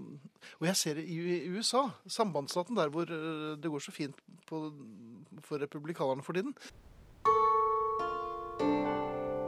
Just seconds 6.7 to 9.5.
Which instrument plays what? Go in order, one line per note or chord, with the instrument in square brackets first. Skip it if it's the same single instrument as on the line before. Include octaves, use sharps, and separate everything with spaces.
[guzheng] A4 [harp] A#4 [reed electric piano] C#6
[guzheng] F4
[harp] G2 C3 A4 [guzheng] D4
[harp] C5 F#5 A5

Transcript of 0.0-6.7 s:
Og jeg ser det i, USA, sambandsstaten der hvor eh, det går så fint på, for republikanerne for tiden,